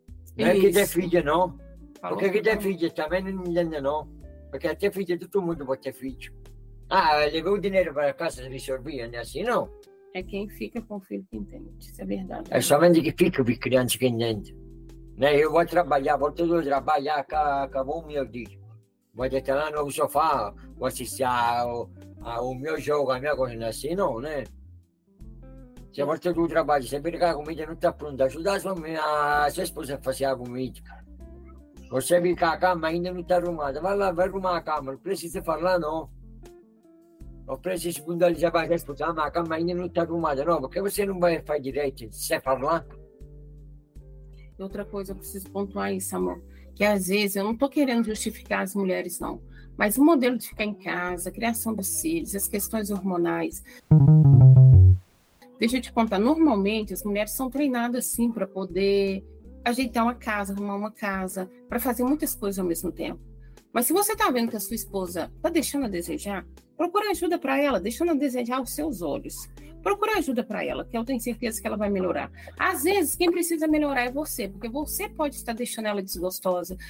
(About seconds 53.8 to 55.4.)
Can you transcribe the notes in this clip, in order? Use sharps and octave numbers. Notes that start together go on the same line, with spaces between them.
D#3
C#3
D#3
C#3
A#2
C3
C3
F#2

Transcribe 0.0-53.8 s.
Não é que tem filho não, porque que tem filho também não entende não, porque até filho todo mundo pode ter filho. Ah, levou o dinheiro para casa, resolvia, não é assim não? É quem fica com o filho que entende, isso é verdade. É somente que fica com criança que entende. Né? Eu vou trabalhar, vou todo trabalhar, acabou o meu dia. Vou deitar lá no sofá, vou assistir ao, ao meu jogo, a minha coisa, assim não, né? Você vai ter do trabalho, você a comida não está pronta, ajuda a sua, a sua esposa a fazer a comida. Você que a cama ainda não está arrumada, vai lá, vai arrumar a cama, não precisa falar não. Não precisa puntualizar para a esposa, a cama ainda não está arrumada, não, porque você não vai fazer direito, você falar. Outra coisa, eu preciso pontuar isso, amor, que às vezes eu não estou querendo justificar as mulheres, não, mas o modelo de ficar em casa, a criação dos filhos, as questões hormonais,